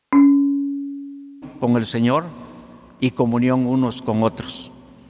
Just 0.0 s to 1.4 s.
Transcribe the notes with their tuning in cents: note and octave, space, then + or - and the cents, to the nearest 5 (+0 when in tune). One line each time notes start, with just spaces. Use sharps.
C#4 +20